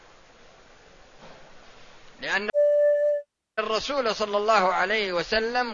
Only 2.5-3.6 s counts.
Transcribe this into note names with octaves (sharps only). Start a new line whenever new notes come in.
D5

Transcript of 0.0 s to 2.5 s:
لأن